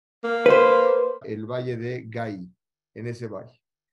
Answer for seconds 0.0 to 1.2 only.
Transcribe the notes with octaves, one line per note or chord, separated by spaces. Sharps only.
A#3
B4 C5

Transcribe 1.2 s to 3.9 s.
el valle de Gai, en ese valle.